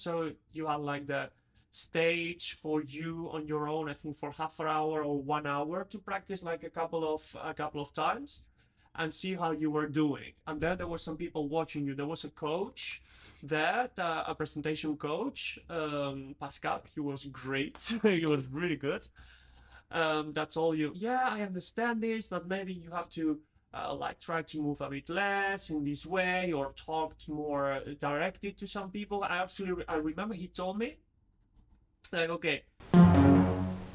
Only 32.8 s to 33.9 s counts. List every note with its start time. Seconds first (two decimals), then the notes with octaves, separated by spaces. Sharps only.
32.94 F3
33.04 F#2
33.14 C#3
33.25 F#2
33.35 F#2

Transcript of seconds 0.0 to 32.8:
So you had like the stage for you on your own, I think for half an hour or one hour to practice like a couple of a couple of times, and see how you were doing. And then there were some people watching you. There was a coach there, uh, a presentation coach, um, Pascal. He was great. he was really good um, that's all you yeah i understand this but maybe you have to uh, like try to move a bit less in this way or talk more directly to some people. I actually i remember he told me like okay